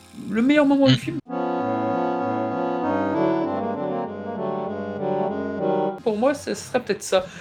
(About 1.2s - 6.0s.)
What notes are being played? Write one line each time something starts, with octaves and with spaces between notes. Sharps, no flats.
F3 B3 C#4
A2
F3
A2
F3
G2 C#4 D#4
D3 F#3 D4 E4
G2 C4 D4
A3
G#3 A#3
D3 F#3 C4 D4
A#3 C4
G2 G#3
A#3
D3 F#3 G3 A3
G2 G#3
D3 F#3 G3
A3
F#2 G#3
D#3 F#3 G3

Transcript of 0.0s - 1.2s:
le meilleur moment du mm. film.